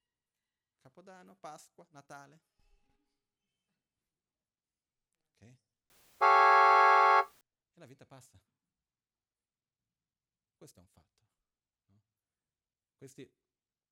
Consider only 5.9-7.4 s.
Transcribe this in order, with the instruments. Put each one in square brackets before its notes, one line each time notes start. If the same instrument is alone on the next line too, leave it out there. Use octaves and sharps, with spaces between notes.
[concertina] G4 A4 C#5 F5 G#5